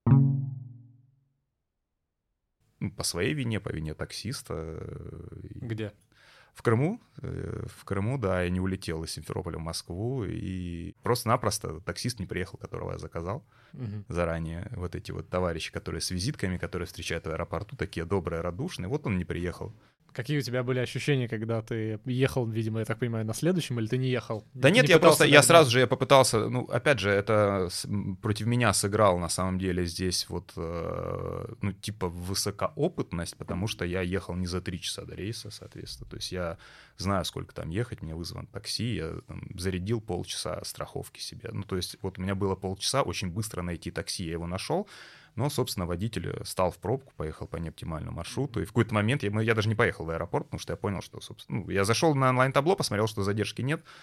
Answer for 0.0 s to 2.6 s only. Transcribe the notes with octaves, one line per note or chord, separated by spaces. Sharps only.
A#2 C#3